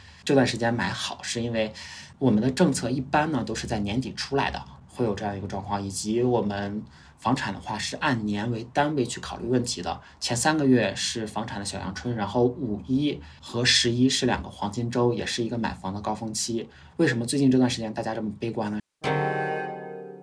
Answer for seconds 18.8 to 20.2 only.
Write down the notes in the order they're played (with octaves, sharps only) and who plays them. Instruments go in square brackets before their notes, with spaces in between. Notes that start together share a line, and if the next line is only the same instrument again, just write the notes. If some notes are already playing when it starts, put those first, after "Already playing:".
[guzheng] D3 F#3 C4 [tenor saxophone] D#3 [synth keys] G4 G#4 A#4